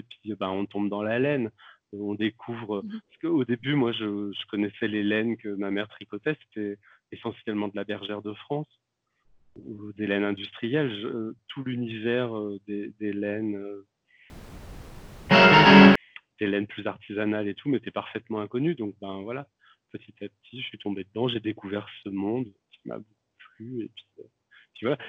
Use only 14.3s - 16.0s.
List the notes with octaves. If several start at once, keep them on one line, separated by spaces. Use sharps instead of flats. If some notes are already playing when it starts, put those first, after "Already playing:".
F#3 G#3 F#4 A#4 E5 F5
D#3 A4 A#5
G3 C#4 E4 F#4 G#4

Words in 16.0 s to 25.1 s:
des laines plus artisanales et tout m'était parfaitement inconnu. Donc, ben voilà, petit à petit, je suis tombé dedans. J'ai découvert ce monde qui m'a beaucoup plu. Et puis, euh, voilà.